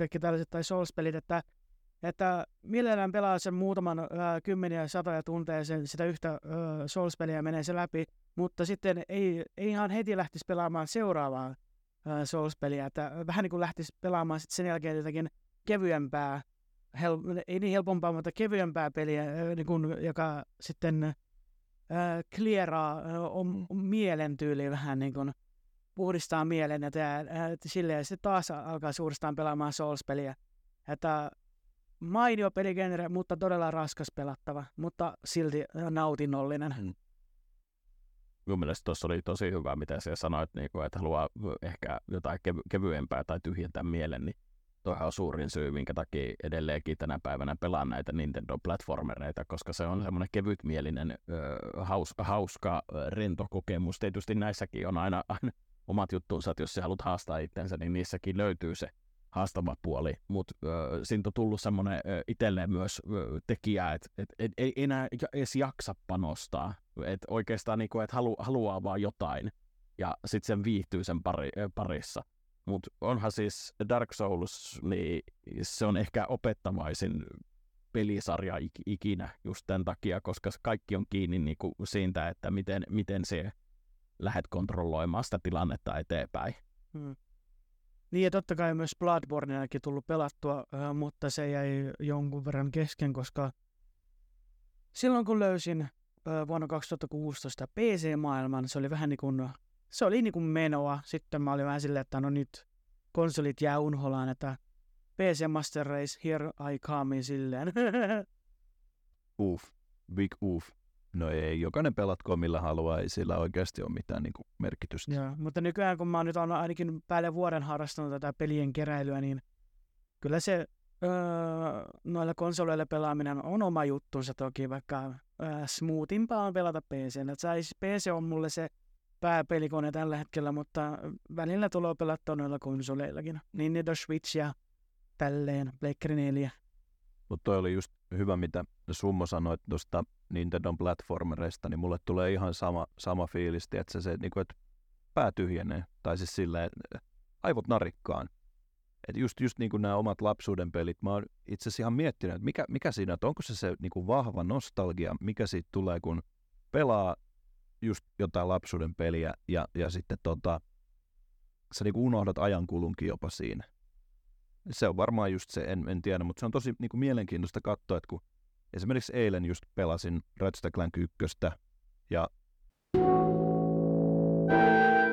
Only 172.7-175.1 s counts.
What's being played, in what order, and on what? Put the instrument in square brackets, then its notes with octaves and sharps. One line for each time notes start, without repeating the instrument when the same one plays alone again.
[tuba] A1 [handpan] F#4
[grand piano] A3 E4 A#4 [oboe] G5